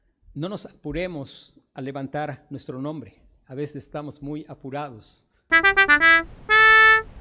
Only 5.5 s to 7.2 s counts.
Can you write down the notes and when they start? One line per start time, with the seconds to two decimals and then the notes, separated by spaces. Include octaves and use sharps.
5.52 E4
5.64 G4
5.77 G4
5.89 D4
6.01 E4
6.50 A4